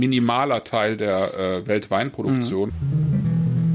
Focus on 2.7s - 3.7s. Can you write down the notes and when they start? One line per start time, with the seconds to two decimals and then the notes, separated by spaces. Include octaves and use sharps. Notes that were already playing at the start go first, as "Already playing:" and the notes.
Already playing: E2
2.82 C#3
2.92 D#3
3.03 C#3
3.13 G3
3.24 B2 E3
3.46 B2
3.57 E3